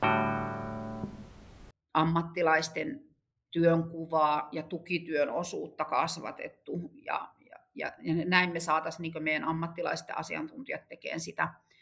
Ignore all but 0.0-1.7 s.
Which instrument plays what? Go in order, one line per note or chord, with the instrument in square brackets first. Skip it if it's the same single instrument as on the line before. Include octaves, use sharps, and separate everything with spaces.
[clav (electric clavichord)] A2 D3 G3 F#4 G5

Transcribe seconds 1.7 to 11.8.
ammattilaisten työnkuvaa ja tukityön osuutta kasvatettu ja, ja, ja, ja näin me saataisiin niin meidän ammattilaisten asiantuntijat tekemään sitä